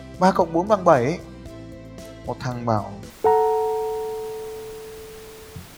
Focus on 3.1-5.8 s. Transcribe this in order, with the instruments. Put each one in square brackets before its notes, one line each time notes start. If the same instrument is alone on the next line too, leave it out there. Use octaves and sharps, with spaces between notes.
[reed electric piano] A4 F#5 A#5